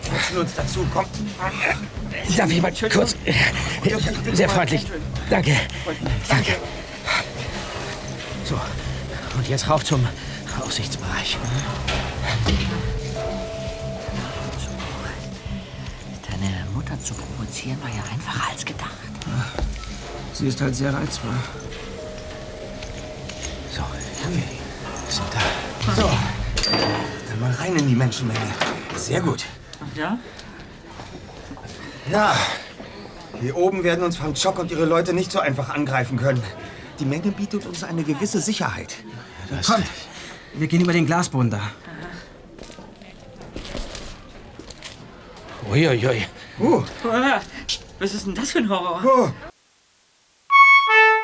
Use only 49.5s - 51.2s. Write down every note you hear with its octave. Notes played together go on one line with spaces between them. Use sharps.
C#6
A4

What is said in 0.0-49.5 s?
quetschen uns dazu. Komm. Darf ich mal kurz... Sehr freundlich. Danke. Danke. So, und jetzt rauf zum Aussichtsbereich. Deine Mutter zu provozieren war ja einfacher als gedacht. Sie ist halt sehr reizbar. So, wir sind da. So, dann mal rein in die Menschenmenge. Sehr gut. Ja? Ja, hier oben werden uns Van Chock und ihre Leute nicht so einfach angreifen können. Die Menge bietet uns eine gewisse Sicherheit. Kommt, wir gehen über den Glasboden da. Uiuiui. Uh, Was ist denn das für ein Horror? Oh.